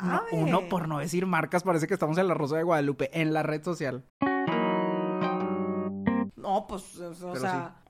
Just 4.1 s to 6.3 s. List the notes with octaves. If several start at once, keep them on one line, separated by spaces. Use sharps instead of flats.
C#4 F#4
E3 F#3 A#3 D#4 B5
F3 D#5 G5
G2
A#3 C4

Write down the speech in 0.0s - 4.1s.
No, uno, por no decir marcas, parece que estamos en la Rosa de Guadalupe, en la red social.